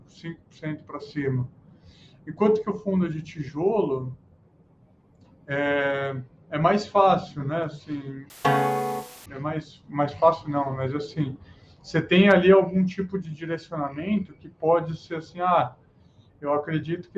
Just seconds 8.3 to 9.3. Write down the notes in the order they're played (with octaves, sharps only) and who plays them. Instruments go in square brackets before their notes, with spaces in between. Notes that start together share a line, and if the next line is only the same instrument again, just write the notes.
[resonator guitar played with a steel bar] C#3 A3 B3 C#4 G#4